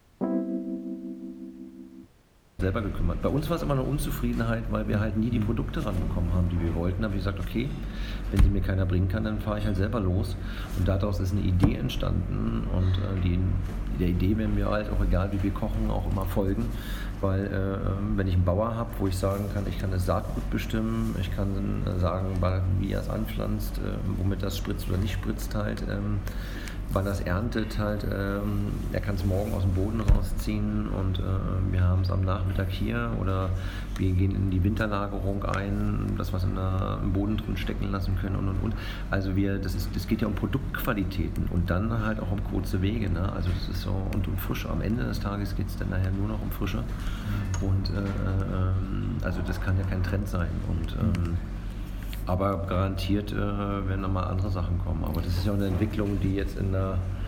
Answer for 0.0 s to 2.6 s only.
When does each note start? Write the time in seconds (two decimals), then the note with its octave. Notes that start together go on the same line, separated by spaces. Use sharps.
0.21 G3 B3 C4 E4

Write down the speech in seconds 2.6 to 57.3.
selber gekümmert. Bei uns war es immer eine Unzufriedenheit, weil wir halt nie die Produkte ranbekommen haben, die wir wollten. Da habe ich gesagt, okay, wenn sie mir keiner bringen kann, dann fahre ich halt selber los. Und daraus ist eine Idee entstanden und äh, die, der Idee werden wir halt auch egal, wie wir kochen, auch immer folgen. Weil äh, ähm, wenn ich einen Bauer habe, wo ich sagen kann, ich kann das Saatgut bestimmen, ich kann äh, sagen, wie er es anpflanzt, äh, womit das spritzt oder nicht spritzt halt, ähm, wann das erntet halt, ähm, er kann es morgen aus dem Boden rausziehen und äh, wir haben es am Nachmittag hier oder wir gehen in die Winterlagerung ein, dass wir es im Boden drin stecken lassen können und und und. Also wir, das ist, das geht ja um Produktqualitäten und dann halt auch um kurze Wege. Ne? Also das ist so und um Frische. Am Ende des Tages geht es dann nachher nur noch um Frische. Und äh, äh, also das kann ja kein Trend sein. Und ähm, aber garantiert äh, werden nochmal andere Sachen kommen. Aber das ist ja eine Entwicklung, die jetzt in der